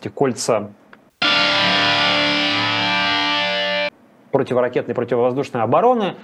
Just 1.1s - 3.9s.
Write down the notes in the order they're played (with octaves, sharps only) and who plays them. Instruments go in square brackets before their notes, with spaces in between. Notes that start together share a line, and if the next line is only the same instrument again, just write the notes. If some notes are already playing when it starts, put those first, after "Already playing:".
[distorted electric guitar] D4 F5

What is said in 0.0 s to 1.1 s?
эти кольца